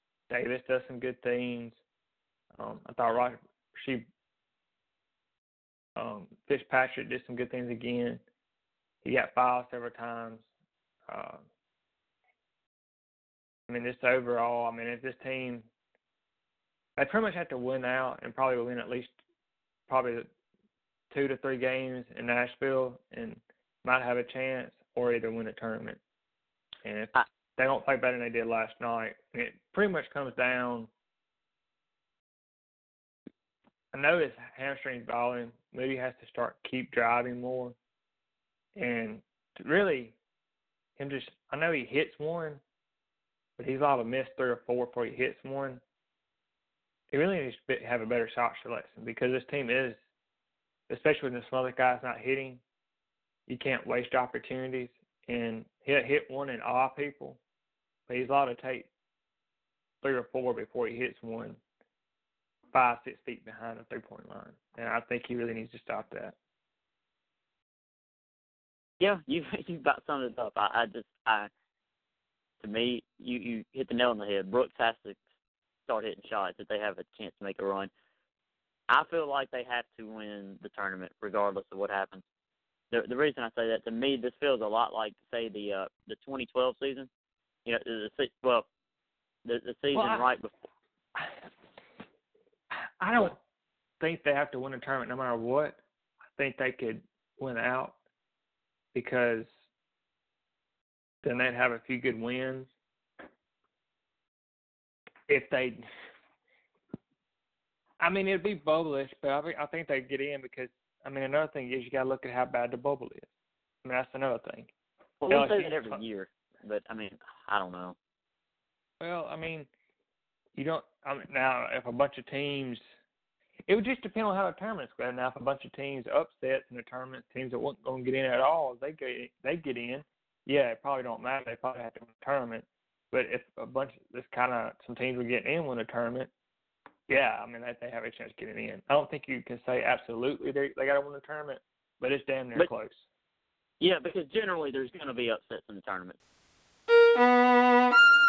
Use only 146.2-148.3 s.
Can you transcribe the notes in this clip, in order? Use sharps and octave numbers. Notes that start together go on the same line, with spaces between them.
A#4
B3
F6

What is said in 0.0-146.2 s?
Davis does some good things. Um, I thought right she um, Fitzpatrick did some good things again. He got fouled several times. Uh, I mean, just overall, I mean, if this team, they pretty much have to win out and probably win at least probably two to three games in Nashville and might have a chance or either win a tournament. And if they don't play better than they did last night, it pretty much comes down. I know his hamstring's bothering. Moody has to start keep driving more, and really, him just. I know he hits one, but he's liable to miss three or four before he hits one. He really needs to have a better shot selection because this team is, especially when some other guys not hitting, you can't waste opportunities. And he'll hit one and awe people, but he's allowed to take three or four before he hits one five, six feet behind the three point line. And I think he really needs to stop that. Yeah, you you about summed it up. I, I just I to me, you you hit the nail on the head. Brooks has to start hitting shots if they have a chance to make a run. I feel like they have to win the tournament regardless of what happens. The the reason I say that to me, this feels a lot like say the uh the 2012 season. You know, the, the well, the the season well, I, right before. I don't think they have to win a tournament no matter what. I think they could win out because then they'd have a few good wins. If they, I mean, it'd be bubblish, but I, I think they'd get in because I mean, another thing is you got to look at how bad the bubble is. I mean, that's another thing. Well, we say that every year, but I mean, I don't know. Well, I mean, you don't. I mean, now if a bunch of teams, it would just depend on how the tournament's going. Now, if a bunch of teams upsets in the tournament, teams that weren't going to get in at all, they get they get in. Yeah, it probably don't matter. They probably have to win the tournament. But if a bunch of this kind of some teams were getting in win the tournament, yeah, I mean they they have a chance of getting in. I don't think you can say absolutely they they got to win the tournament, but it's damn near but, close. Yeah, because generally there's going to be upsets in the tournament.